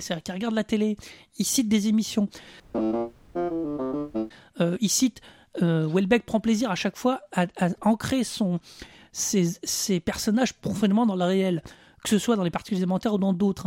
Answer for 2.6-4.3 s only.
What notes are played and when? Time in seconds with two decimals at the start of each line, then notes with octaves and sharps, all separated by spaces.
2.74 A#2
2.78 A2
2.93 A#2
3.35 F3
3.50 E3
3.64 D3
3.79 C3
3.93 D3
4.15 A2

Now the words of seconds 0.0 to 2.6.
C'est-à-dire qu'ils regardent la télé, ils citent des émissions,